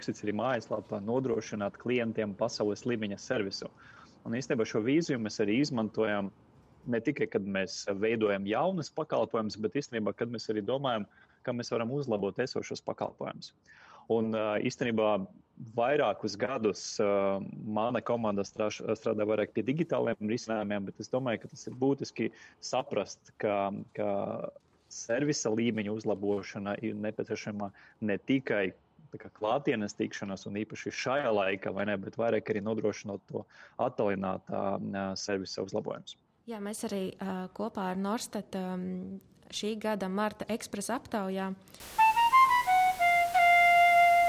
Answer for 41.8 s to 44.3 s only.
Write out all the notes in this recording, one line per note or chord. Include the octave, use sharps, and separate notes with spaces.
A5
A#5
C6
B5
F#5
F5
F#5
F5